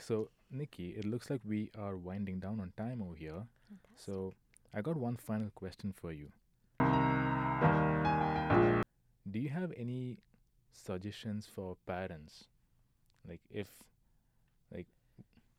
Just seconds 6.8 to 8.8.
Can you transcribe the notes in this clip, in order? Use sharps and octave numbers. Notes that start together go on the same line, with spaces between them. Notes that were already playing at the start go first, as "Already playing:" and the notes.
Already playing: C2 C3 D#3
A#5
D#2 D#3 G3 A#3
G#5
G5
G5
A#1 A#2 F3 G#3 G5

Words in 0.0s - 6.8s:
So, Nikki, it looks like we are winding down on time over here. So, I got one final question for you.